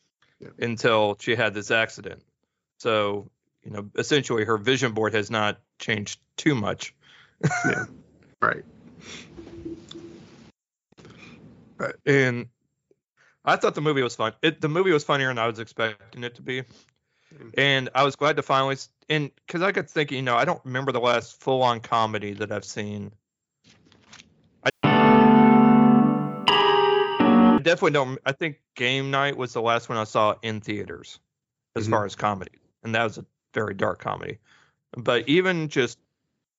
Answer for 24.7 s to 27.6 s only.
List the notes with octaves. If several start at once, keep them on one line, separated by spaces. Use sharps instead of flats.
D3 G3 A3 B3 A4
G4 G#4 A#5 B5
F#3 A#3 D4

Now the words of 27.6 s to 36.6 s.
definitely don't. I think Game Night was the last one I saw in theaters, as Mhm. far as comedy, and that was a very dark comedy. But even just,